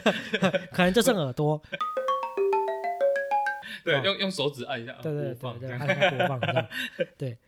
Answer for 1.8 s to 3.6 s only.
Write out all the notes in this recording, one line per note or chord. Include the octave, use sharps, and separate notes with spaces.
D#6
C5
C#6
A#5
G4
A5
E5
F5
C#5
G#6
G#5
G6